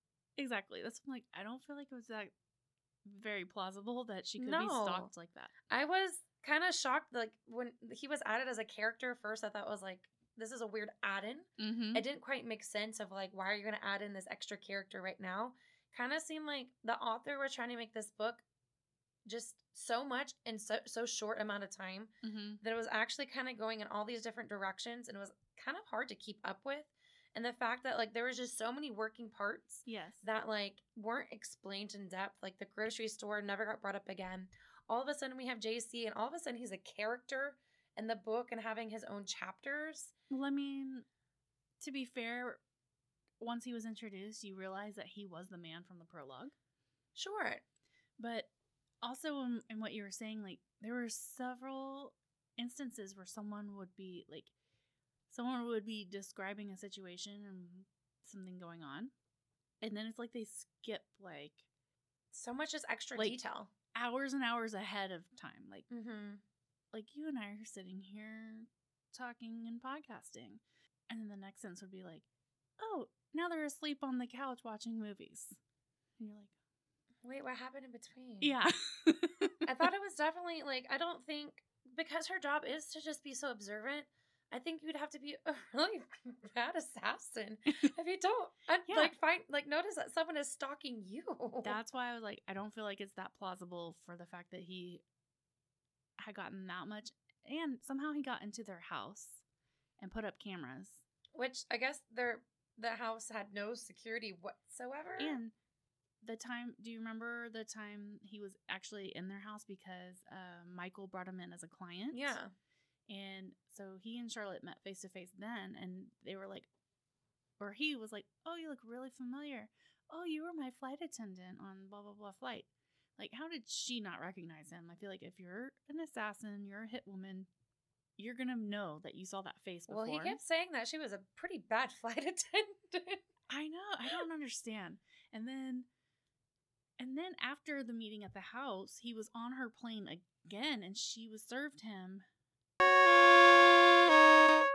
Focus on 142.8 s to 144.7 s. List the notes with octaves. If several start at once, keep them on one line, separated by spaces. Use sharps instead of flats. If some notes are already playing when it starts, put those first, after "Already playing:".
Already playing: F#4 C#5
F4
D#4 C#5
D#4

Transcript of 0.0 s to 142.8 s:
Exactly. That's like I don't feel like it was that very plausible that she could be stalked like that. I was kind of shocked. Like when he was added as a character first, I thought it was like, this is a weird add-in. Mm-hmm. It didn't quite make sense of like, why are you going to add in this extra character right now? Kind of seemed like the author was trying to make this book just so much in so so short amount of time Mm-hmm. that it was actually kind of going in all these different directions and it was kind of hard to keep up with. And the fact that like there was just so many working parts Yes. that like weren't explained in depth. Like the grocery store never got brought up again. All of a sudden we have JC and all of a sudden he's a character in the book and having his own chapters. Well, I mean, to be fair, once he was introduced, you realize that he was the man from the prologue. Sure. But also, in, in what you were saying, like, there were several instances where someone would be, like, someone would be describing a situation and something going on. And then it's like they skip, like, So much just extra Like- detail. hours and hours ahead of time. Like, Mm-hmm. Like you and I are sitting here talking and podcasting. And then the next sentence would be like, oh, now they're asleep on the couch watching movies. And you're like, Wait, what happened in between? yeah. I thought it was definitely like I don't think because her job is to just be so observant. I think you'd have to be a really bad assassin if you don't Yeah. like find like notice that someone is stalking you. That's why I was like, I don't feel like it's that plausible for the fact that he had gotten that much. And somehow he got into their house and put up cameras. which I guess their the house had no security whatsoever. And the time, do you remember the time he was actually in their house because uh, Michael brought him in as a client? yeah, And so he and Charlotte met face to face then, and they were like, or he was like, "Oh, you look really familiar. Oh, you were my flight attendant on blah blah blah flight." Like, how did she not recognize him? I feel like if you're an assassin, you're a hit woman, you're gonna know that you saw that face before. well, he kept saying that she was a pretty bad flight attendant. I know. I don't understand. And then, and then after the meeting at the house, he was on her plane again, and she was served him,